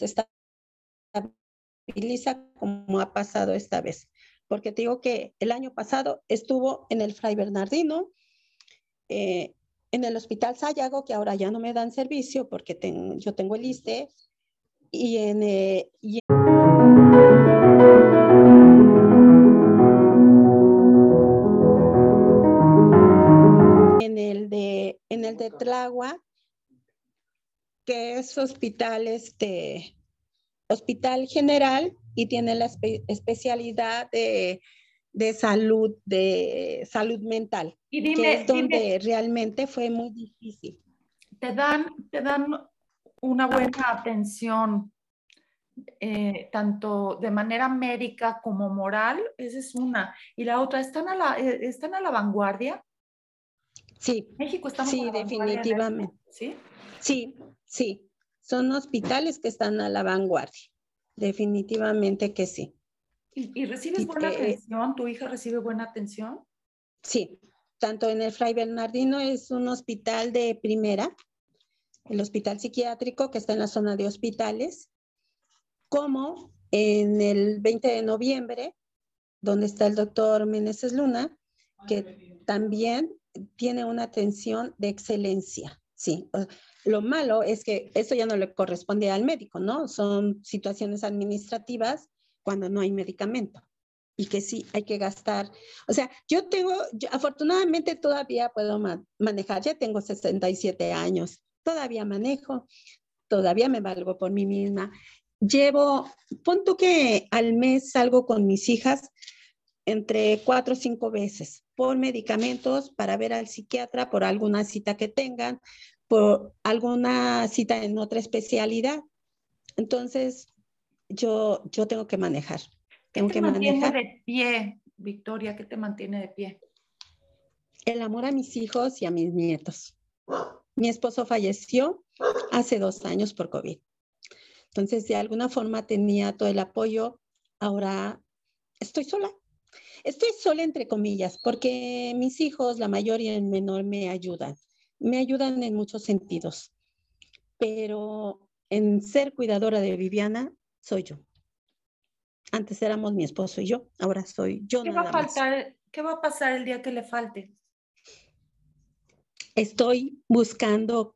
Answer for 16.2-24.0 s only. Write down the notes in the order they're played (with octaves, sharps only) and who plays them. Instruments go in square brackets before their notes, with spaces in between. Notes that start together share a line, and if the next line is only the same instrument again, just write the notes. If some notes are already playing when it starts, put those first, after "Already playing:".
[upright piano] C#3
D#4
E3
B3
C#3
B4
A3
E4
B2
B4
A3
E4
B2
B3
E3
G#3
A2
B3
E3
G#3
A2
B2
F#3
B3
B2
B2
F#3
B3
B2
E2
B2
G#3
E2
E2
B2
G#3
E2
D#4
D#3
G#3
F#2
D#4
D#3
G#3
F#2
G#4